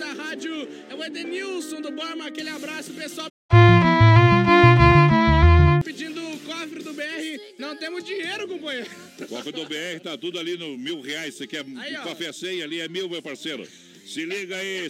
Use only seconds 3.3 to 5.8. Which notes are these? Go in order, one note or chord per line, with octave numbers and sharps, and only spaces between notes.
A2 F4
F3
B3 E4
A2
B2 F4
G3
D4 F4
B2
D2 F4
D3
A3 E4
D2
E2 F4
D3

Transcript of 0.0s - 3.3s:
a rádio. É o Edenilson do Borma, aquele abraço. Pessoal